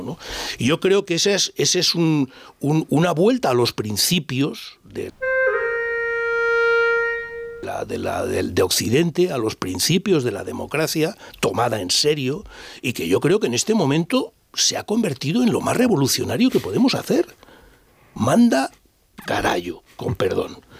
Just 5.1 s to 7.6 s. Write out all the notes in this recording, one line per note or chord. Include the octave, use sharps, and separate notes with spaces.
C5
G#4
A#4